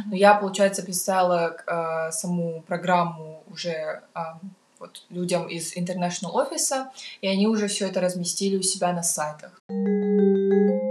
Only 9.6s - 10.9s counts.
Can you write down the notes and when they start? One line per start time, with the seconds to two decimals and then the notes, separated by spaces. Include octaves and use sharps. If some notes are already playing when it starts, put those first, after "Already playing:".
9.69 G3 A#4
9.86 G3 G#4
10.02 G3 G#4
10.19 G3 G4
10.34 G3 G4
10.51 G3 G#4
10.68 G#3 C5